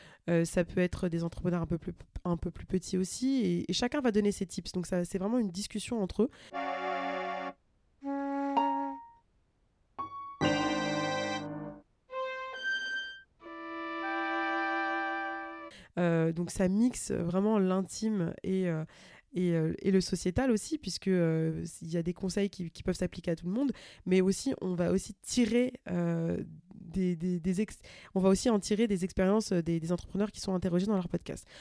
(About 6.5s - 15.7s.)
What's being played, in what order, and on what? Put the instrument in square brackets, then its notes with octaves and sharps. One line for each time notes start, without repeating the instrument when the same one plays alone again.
[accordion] F#3 C#4 F#4 D5 F5
[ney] C#4
[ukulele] A#5
[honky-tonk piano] C#6
[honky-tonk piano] G#1 D4 F7 [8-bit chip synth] C5 G5 B6
[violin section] C5
G6
[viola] E4 D5
[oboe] G5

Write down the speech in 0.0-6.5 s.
ça peut être des entrepreneurs un peu plus, un peu plus petits aussi, et, chacun va donner ses tips. Donc c'est vraiment une discussion entre